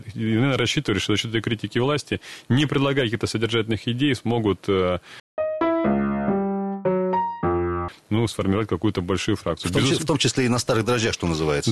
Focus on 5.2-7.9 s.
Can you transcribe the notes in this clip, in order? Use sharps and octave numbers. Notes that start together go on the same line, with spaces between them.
D#5
E4
C#2
G3
F#3
A#5
F2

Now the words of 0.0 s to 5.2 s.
И, наверное, рассчитывали, что за счет этой критики власти, не предлагая каких-то содержательных идей, смогут э,